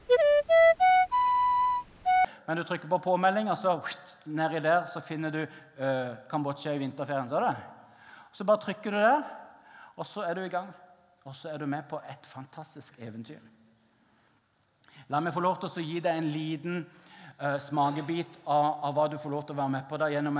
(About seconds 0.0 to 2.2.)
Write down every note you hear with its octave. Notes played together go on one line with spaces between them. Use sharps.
B4
E5
D5
E5
F#5
B5
F#5